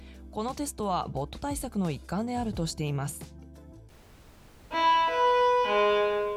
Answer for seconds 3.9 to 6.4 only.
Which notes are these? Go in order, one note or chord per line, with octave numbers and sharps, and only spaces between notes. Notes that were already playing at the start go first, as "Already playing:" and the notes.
E4
B4
G#3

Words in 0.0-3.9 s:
このテストはボット対策の一環であるとしています。